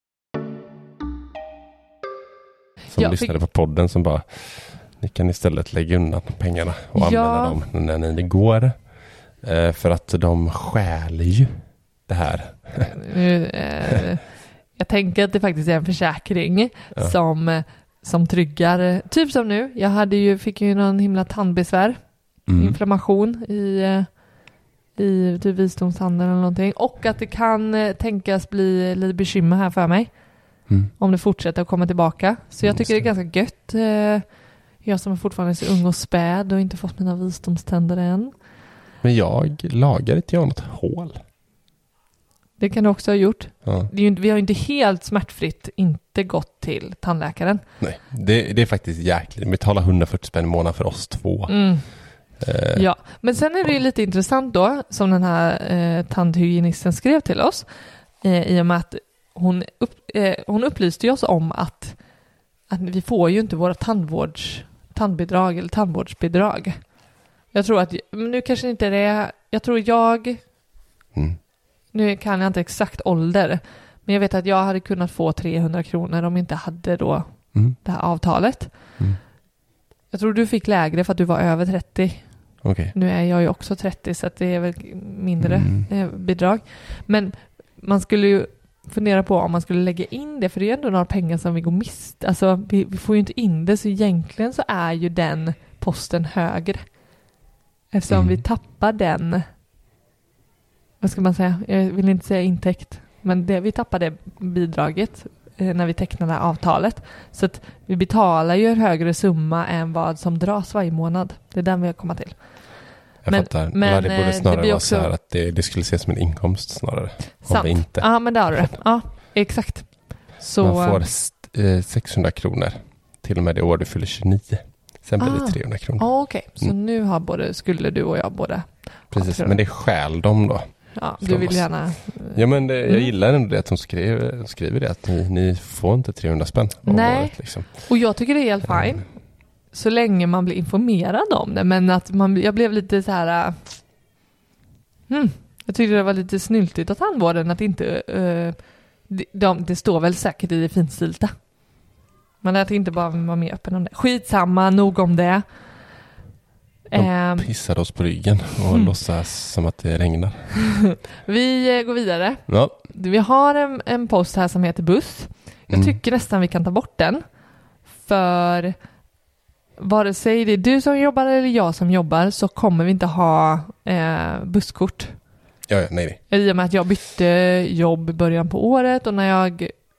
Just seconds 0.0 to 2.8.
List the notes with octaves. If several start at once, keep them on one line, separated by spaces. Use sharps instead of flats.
D3 A3 C#4 F#4 A4 D5
B1 D4
D#5 G5
G4 C5 D6